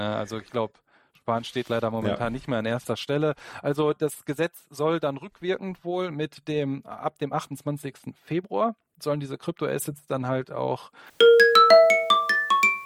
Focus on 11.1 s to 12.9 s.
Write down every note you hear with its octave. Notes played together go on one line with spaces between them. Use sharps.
A#4
G#6
E6
E5
C#7
D6
A6
C#6
D7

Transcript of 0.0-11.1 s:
Ne? Also ich glaube, Sparen steht leider momentan Ja. nicht mehr an erster Stelle. Also das Gesetz soll dann rückwirkend wohl mit dem ab dem 28. Februar sollen diese Kryptoassets dann halt auch